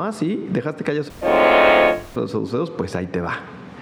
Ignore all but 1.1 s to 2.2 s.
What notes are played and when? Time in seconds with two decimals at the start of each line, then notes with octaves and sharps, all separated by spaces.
1.23 D2 G#2 F3 C4 C#5 D#5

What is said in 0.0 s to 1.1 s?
ah, sí, dejaste callados